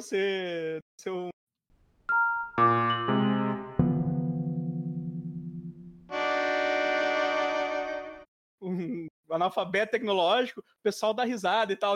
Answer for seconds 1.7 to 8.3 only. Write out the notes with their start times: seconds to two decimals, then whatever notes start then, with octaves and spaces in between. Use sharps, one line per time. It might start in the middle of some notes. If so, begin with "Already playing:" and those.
2.09 A#5 F6
2.58 A#2 D6
2.90 F#7
3.08 C3 G#3
3.79 D3 E3 F3 B3
6.12 D4 D#4 F#4